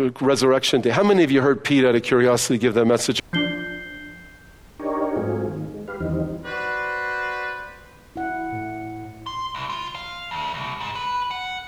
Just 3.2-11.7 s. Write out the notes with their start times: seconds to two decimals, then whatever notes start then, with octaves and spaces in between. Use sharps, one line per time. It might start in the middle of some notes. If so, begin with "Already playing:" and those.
3.33 F3 D4 G6 C7 G7
4.80 D4 D#4 G4 A#4 C#5
5.16 G#2 F#3 A3 C4 F4 G#4
5.47 D#3
5.74 G#3
5.88 G4 B4 F5
6.00 E2 D#3 E3 G3 C4 D#4
6.45 F#4 B4 C5 D5
8.16 E4 F#5
8.52 A2
9.26 C6
9.55 C2
9.69 F4
9.95 F5
10.31 D2
10.54 C2
10.80 G#2
10.95 B4
11.31 F#5